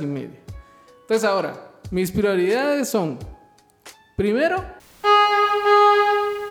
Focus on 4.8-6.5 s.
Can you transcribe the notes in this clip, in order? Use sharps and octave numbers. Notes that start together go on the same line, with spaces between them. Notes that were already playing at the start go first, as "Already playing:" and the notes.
G#4
G#4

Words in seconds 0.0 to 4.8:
media. Entonces ahora, mis prioridades son, primero,